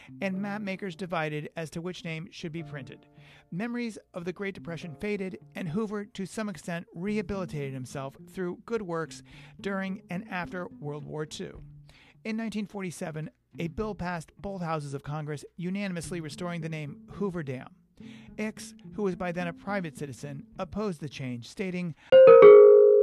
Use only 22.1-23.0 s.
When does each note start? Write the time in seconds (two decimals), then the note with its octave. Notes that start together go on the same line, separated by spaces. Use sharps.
22.12 C5
22.27 A#4
22.42 G#4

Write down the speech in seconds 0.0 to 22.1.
and map makers divided as to which name should be printed. Memories of the Great Depression faded, and Hoover, to some extent, rehabilitated himself through good works during and after World War II. In 1947, a bill passed both houses of Congress unanimously restoring the name Hoover Dam. Ickes, who was by then a private citizen, opposed the change, stating,